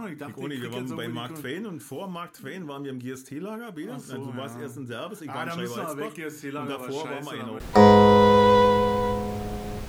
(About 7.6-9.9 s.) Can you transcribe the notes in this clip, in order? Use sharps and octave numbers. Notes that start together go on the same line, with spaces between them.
G#2 B4